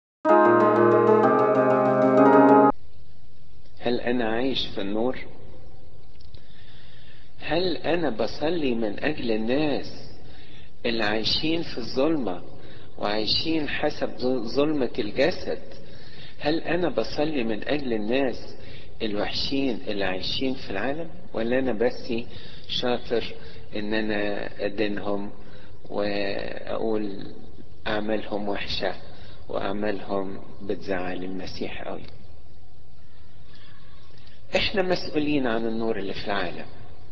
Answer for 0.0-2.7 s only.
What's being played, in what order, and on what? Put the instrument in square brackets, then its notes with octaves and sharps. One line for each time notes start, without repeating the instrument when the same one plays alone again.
[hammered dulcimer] G#3 D#4 F4
A#2
G#3
A#2
G#3
G#3
C3 G4
C3
C3
C3
C3
C3
C#3 G#4
A#4
C#3 G#4
G#3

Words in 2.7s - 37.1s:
هل أنا عايش في النور؟ هل أنا بصلي من أجل الناس اللي عايشين في الظلمة وعايشين حسب ظلمة الجسد؟ هل أنا بصلي من أجل الناس الوحشين اللي عايشين في العالم؟ ولا أنا بس شاطر إن أنا أدينهم واقول أعمالهم وحشة وأعمالهم بتزعل المسيح قوي إحنا مسؤولين عن النور اللي في العالم.